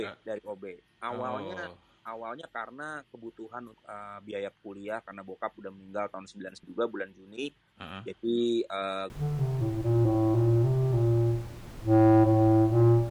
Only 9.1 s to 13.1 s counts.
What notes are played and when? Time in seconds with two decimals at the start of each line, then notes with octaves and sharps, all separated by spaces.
9.17 D3
9.39 C3
9.61 A2
9.83 A#2
10.05 A2
10.35 A#2
10.64 C3
10.93 A#2
11.82 A2
12.25 A2
12.70 A#2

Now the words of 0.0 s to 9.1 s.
Ah. dari OB. Awalnya Oh. awalnya karena kebutuhan uh, biaya kuliah karena bokap udah meninggal tahun 92 bulan Juni. Heeh. Jadi uh,